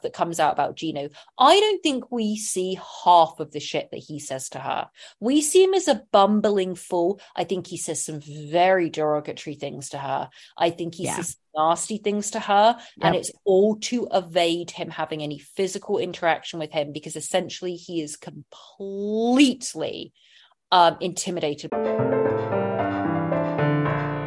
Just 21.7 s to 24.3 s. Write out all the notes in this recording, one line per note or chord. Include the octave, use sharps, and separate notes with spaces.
A3 D5 F5
C5 E5
C3 A#4 D5
A4 C5
A2 A4 C5
G3 A#4 D5
E5
G2 D5 F5
D5 F5
E3
D5 F5
D4 C5 E5
D3
A#1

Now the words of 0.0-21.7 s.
that comes out about Gino. I don't think we see half of the shit that he says to her. We see him as a bumbling fool. I think he says some very derogatory things to her. I think he Yeah. says nasty things to her. And it's all to evade him having any physical interaction with him because essentially he is completely um, intimidated